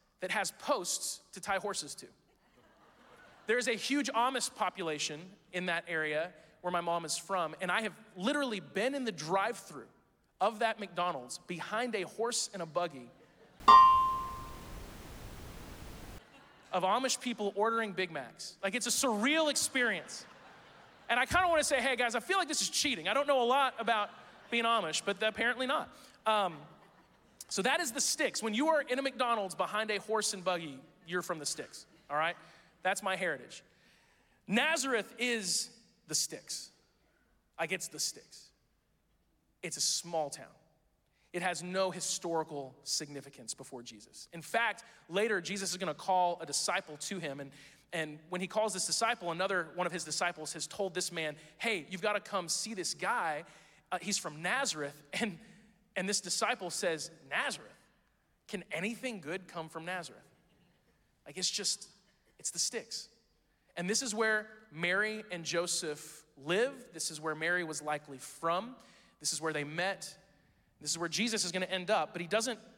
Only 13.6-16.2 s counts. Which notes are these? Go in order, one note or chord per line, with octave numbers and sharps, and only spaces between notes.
A#5 C6 D6